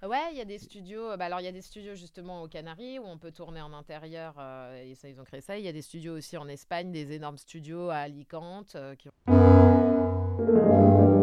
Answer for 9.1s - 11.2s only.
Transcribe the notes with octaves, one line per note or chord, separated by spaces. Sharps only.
F#2 B3
A#3
A3
G#3
G2 G3
G#3
G3